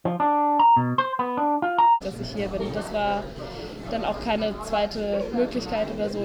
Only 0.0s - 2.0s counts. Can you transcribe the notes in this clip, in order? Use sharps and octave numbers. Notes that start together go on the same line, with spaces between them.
F3
D4
A#5
B2
C5
B3
D4
F4
A#5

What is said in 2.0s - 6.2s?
dass ich hier bin. Das war dann auch keine zweite Möglichkeit oder so.